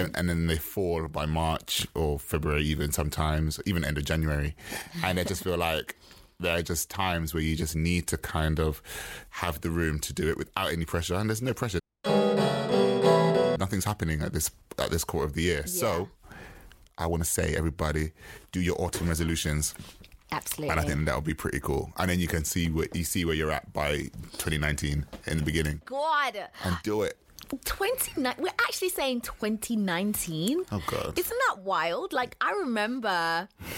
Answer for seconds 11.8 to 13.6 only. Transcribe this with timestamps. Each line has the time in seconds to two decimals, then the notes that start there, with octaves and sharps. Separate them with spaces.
12.05 G2 D#3 G#3 C#4
12.37 C#3 F#3 A3 C#4
12.69 B2 G3 A#3
13.02 C3 E3 A3 C#4 E4
13.35 B2 F#3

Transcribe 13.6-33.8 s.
Nothing's happening at this at this quarter of the year, so. I want to say, everybody, do your autumn resolutions, Absolutely. and I think that would be pretty cool. And then you can see where you see where you're at by 2019 in the beginning, God. and do it. 29 we're actually saying 2019 Oh, God. isn't that wild like i remember